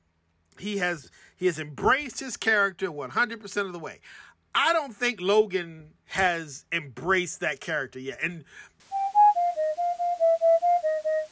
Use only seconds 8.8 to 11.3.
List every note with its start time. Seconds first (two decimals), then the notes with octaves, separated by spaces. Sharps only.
8.92 G5
9.14 G#5
9.35 F5
9.56 D#5
9.77 F5
9.99 F5
10.19 E5
10.41 E5
10.62 F5
10.83 D#5
11.04 D#5